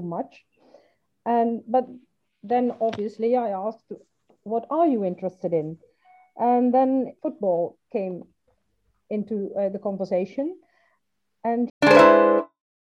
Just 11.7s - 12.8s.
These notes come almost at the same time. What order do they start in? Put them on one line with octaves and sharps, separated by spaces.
D4 G#3 C5 B4 E4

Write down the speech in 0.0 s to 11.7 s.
much, and but then obviously I asked, What are you interested in? And then football came into uh, the conversation. And